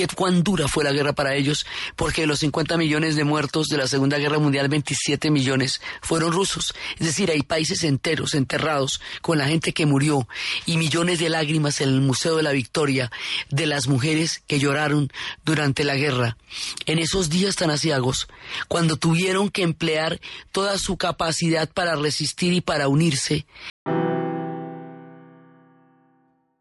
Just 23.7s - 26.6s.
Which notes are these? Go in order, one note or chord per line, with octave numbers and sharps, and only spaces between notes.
C3 E3 F#3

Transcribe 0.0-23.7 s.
cuán dura fue la guerra para ellos, porque de los 50 millones de muertos de la Segunda Guerra Mundial, 27 millones fueron rusos. Es decir, hay países enteros enterrados con la gente que murió y millones de lágrimas en el Museo de la Victoria de las mujeres que lloraron durante la guerra. En esos días tan asiagos, cuando tuvieron que emplear toda su capacidad para para resistir y para unirse,